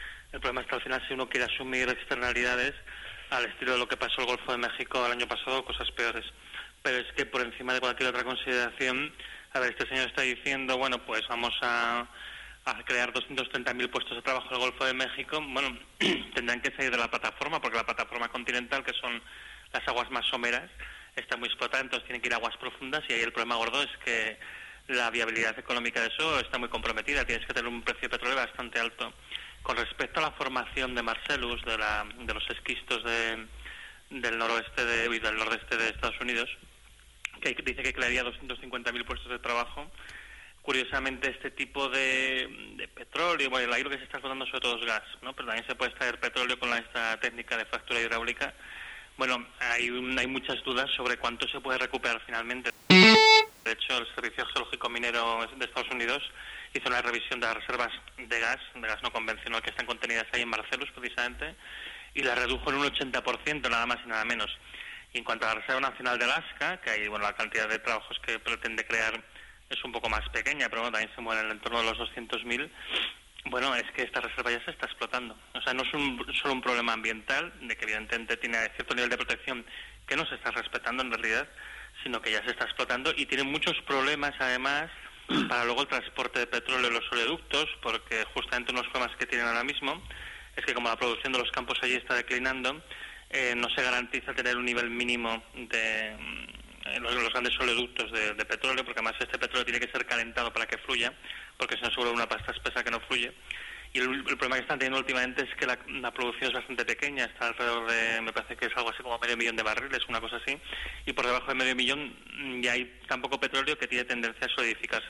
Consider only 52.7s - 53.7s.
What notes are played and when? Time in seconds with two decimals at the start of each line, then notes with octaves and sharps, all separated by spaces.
52.91 F#3
53.03 A3
53.14 A4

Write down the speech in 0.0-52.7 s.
el problema es que al final si uno quiere asumir externalidades al estilo de lo que pasó el Golfo de México el año pasado, cosas peores pero es que por encima de cualquier otra consideración, a ver, este señor está diciendo, bueno, pues vamos a, a crear 230.000 puestos de trabajo en el Golfo de México, bueno, tendrán que salir de la plataforma, porque la plataforma continental, que son las aguas más someras, está muy explotada, entonces tienen que ir a aguas profundas y ahí el problema gordo es que la viabilidad económica de eso está muy comprometida, tienes que tener un precio de petróleo bastante alto. Con respecto a la formación de Marcellus, de, la, de los esquistos de, del noroeste de, y del nordeste de Estados Unidos, que dice que crearía 250.000 puestos de trabajo. Curiosamente, este tipo de, petróleo, bueno, el aire que se está explotando sobre todo es gas, ¿no? pero también se puede extraer petróleo con esta técnica de fractura hidráulica. Bueno, hay, hay muchas dudas sobre cuánto se puede recuperar finalmente.